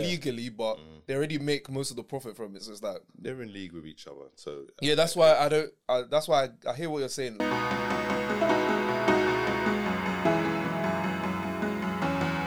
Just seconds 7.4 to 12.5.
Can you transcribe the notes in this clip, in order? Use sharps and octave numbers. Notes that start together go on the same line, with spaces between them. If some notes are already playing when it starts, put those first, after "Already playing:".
Already playing: C#2 B3 D#4
B2
C#2
C#2
C#2
G#3
E4
B2 D#4 F#4
G#3
B2
C#2 D#4 F#4
B2
C#2
G#3
F#2
F#2
E3 E4 G#4
E3
E3
F#2
F#2
F#2
F#2
G#3
F#2
E2 C#4
E2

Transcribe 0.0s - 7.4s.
legally, but mm-hmm. they already make most of the profit from it. So it's like They're in league with each other. So yeah, uh, that's uh, why uh, I don't. I, that's why I, I hear what you're saying.